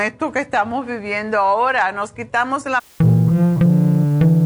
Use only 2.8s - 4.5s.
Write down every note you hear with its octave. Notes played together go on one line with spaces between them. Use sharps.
A#2 E3
F3
D3 F3
E3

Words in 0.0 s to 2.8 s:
esto que estamos viviendo ahora. Nos quitamos la